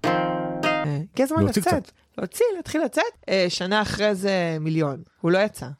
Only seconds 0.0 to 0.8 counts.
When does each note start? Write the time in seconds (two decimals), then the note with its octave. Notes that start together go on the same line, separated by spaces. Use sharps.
0.04 D#3 F3 C4
0.63 D#4 D#5 F5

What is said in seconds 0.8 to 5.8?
הגיע הזמן לצאת. להוציא, להתחיל לצאת, אה, שנה אחרי זה מיליון. הוא לא יצא.